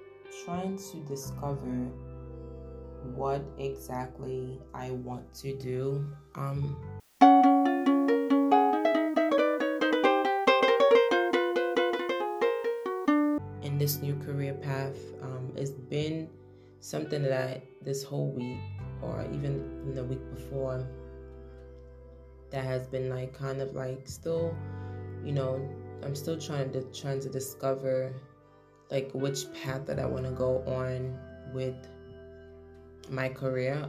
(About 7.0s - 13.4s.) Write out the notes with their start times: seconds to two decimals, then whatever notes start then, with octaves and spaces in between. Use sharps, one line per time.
7.21 C#4 F#5
7.43 C#4
7.65 F4
7.86 C#4
8.08 A#4
8.30 C#4
8.51 G#4 F#5
8.73 D#4
8.85 E5
8.95 D#4
9.16 D#4 E5
9.31 C#5
9.38 B4 D5
9.60 D#4 C#5
9.81 D#4 C5
9.92 B4
10.04 G4 C5
10.25 G4
10.47 G4 C5
10.63 C5
10.68 A#4
10.80 C#5
10.91 A#4 C5
11.11 F4 C5
11.33 F4 B4
11.56 B4 C5
11.77 F4 B4
11.93 B4
11.99 F4
12.09 C5
12.20 G#4
12.41 A#4 C5
12.64 A#4
12.86 F#4
13.08 D4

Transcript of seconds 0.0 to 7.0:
trying to discover what exactly I want to do um,